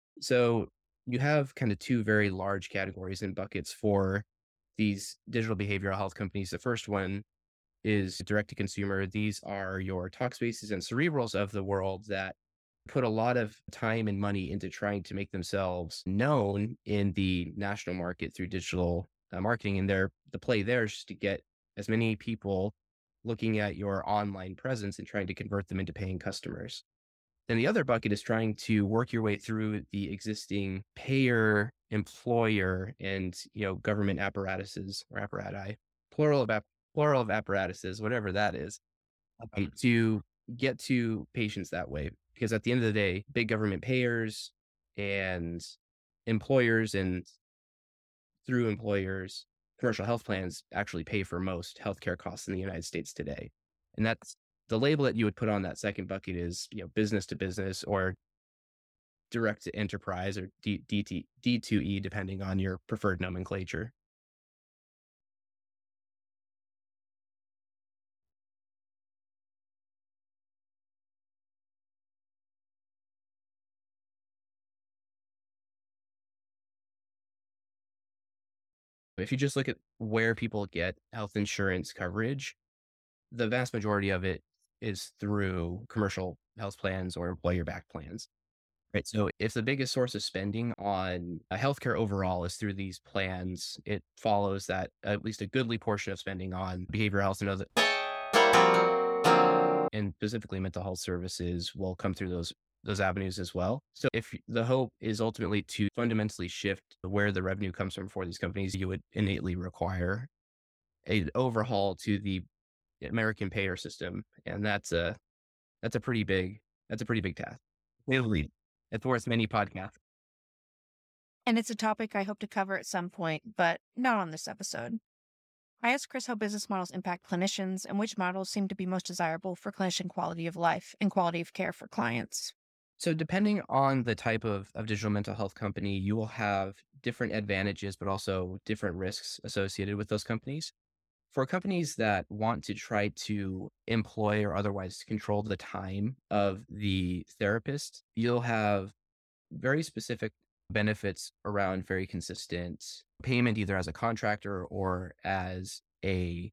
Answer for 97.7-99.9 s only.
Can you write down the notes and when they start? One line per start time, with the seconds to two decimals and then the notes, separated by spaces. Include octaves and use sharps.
97.77 G#4 C#5 D#5 E5 G5 A5
98.33 G3 A#3 E4 C5 C#5 F#5
98.53 F3 G3 A#3 C4 F4 F#4
98.74 F#3
99.24 D3 F3 F#3 A#3 C4